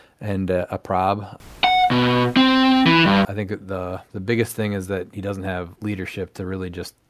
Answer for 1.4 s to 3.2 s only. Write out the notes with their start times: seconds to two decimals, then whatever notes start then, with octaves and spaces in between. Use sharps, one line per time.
1.64 F#5
1.91 B2
2.37 C4
2.86 E3
3.06 G2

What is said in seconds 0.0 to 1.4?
and uh, a prob.